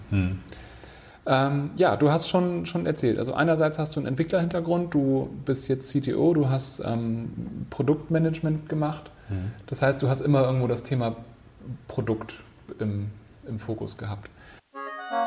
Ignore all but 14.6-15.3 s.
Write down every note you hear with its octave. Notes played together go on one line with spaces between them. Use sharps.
C#4 G#4 C#5
D#5
F#5
A#3 C#4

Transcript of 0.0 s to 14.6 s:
Hm. Ähm, ja, du hast schon, schon erzählt. Also einerseits hast du einen Entwicklerhintergrund, du bist jetzt CTO, du hast ähm, Produktmanagement gemacht. Mhm. Das heißt, du hast immer irgendwo das Thema Produkt im, im Fokus gehabt.